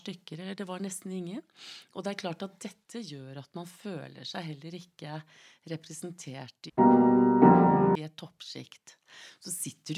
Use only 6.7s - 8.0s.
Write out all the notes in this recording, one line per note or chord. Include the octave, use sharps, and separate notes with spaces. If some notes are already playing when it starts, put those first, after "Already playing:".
B2 G3 A#3 A#5
F2 D3 G3 A#3 A#5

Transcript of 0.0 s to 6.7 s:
stykker, eller det var nesten ingen. Og det er klart at dette gjør at man føler seg heller ikke representert